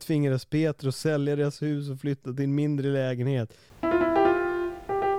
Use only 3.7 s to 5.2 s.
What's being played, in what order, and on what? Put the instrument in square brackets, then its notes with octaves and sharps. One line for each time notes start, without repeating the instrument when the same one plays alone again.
[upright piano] E4
F4
E4
G4
F4
G4
G4